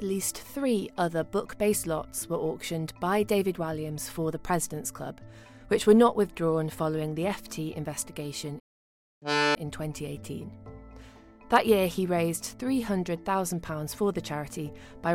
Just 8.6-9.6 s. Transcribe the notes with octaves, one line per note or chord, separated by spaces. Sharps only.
D3